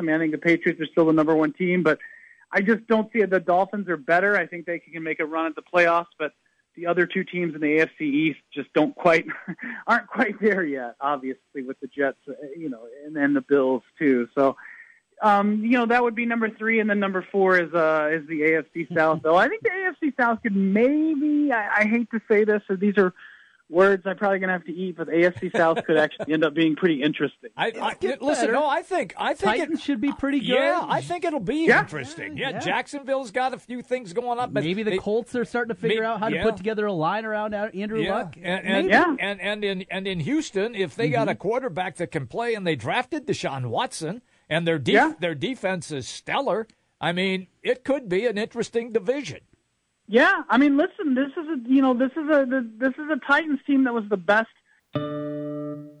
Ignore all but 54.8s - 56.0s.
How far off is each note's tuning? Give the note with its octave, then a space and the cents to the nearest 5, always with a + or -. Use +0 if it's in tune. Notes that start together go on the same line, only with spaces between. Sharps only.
D3 +0 D5 +30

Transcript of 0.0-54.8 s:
I mean, I think the Patriots are still the number one team, but I just don't see it. The Dolphins are better. I think they can make a run at the playoffs, but the other two teams in the AFC East just don't quite aren't quite there yet. Obviously, with the Jets, uh, you know, and then the Bills too. So, um, you know, that would be number three, and then number four is uh is the AFC South. Though I think the AFC South could maybe. I, I hate to say this, so these are words I'm probably going to have to eat, but the AFC South could actually end up being pretty interesting. I, I listen. No, I think I think Titans it should be pretty good. Yeah, I think it'll be Yeah. interesting. Yeah, Yeah. Jacksonville's got a few things going on, but Maybe the they- Colts are starting to figure May- out how to put together a line around Andrew yeah. Luck. And, and, Maybe. and and in and in Houston, if they got a mm-hmm. quarterback that can play, and they drafted Deshaun Watson, and their def- Yeah. their defense is stellar. I mean, it could be an interesting division. Yeah, I mean, listen, this is a you know this is a this is a Titans team that was the best